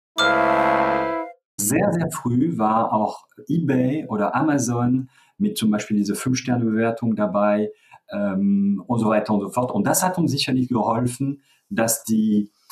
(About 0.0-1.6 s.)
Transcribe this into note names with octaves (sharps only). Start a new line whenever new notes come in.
C#2 A3 E4 B4 C5 F5 D6 F6